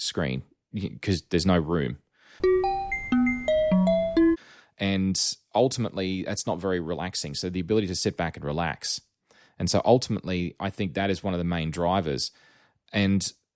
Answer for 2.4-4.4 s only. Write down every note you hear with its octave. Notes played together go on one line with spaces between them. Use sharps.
F#4
G5
C7
B3
C7
D#5
F#3
E5
E4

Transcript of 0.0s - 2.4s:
screen because there's no room.